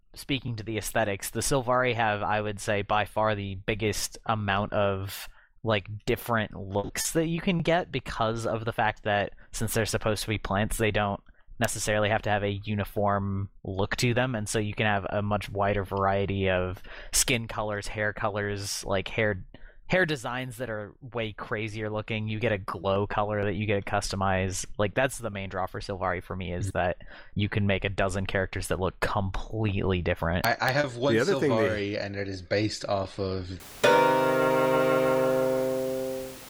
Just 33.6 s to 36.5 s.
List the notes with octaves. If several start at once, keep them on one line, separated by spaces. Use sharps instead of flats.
C3 D#3 A#4 B4 D5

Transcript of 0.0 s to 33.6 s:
speaking to the aesthetics, the Sylvari have, I would say, by far the biggest amount of like different looks that you can get because of the fact that since they're supposed to be plants, they don't necessarily have to have a uniform look to them, and so you can have a much wider variety of skin colors, hair colors, like hair hair designs that are way crazier looking. You get a glow color that you get to customize. Like that's the main draw for Sylvari for me is that you can make a dozen characters that look completely different. I, I have one The other thing Sylvari, they- and it is based off of